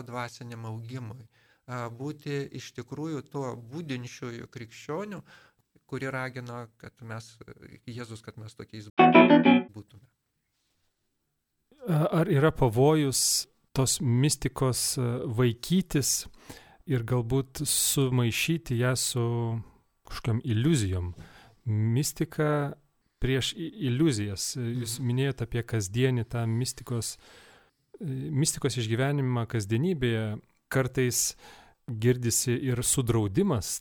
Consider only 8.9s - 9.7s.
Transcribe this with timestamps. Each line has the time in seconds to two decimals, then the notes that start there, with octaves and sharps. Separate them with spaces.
8.99 E2 F#4
9.14 B2 F#3 E4
9.30 E2 D4
9.45 B2 F#3 C#4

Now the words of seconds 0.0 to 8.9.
dvasiniam augimui, būti iš tikrųjų tuo būdinčiųjų krikščionių, kuri ragino, kad mes, Jėzus, kad mes tokiais